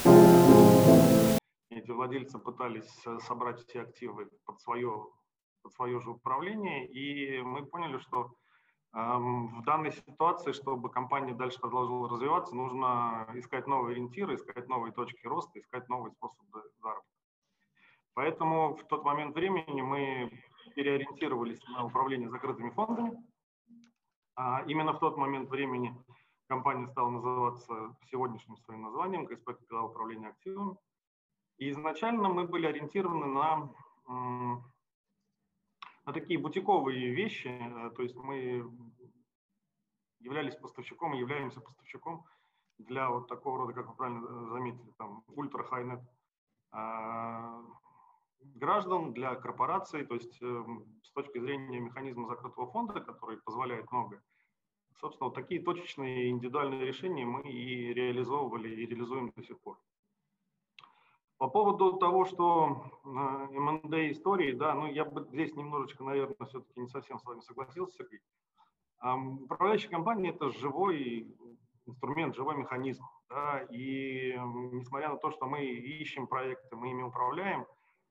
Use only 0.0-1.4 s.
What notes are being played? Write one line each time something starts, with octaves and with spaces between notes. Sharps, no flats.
C3 F3 G#3 C4 F4
C3 F3 G#3 C4 F4
E3 A3 C4 E4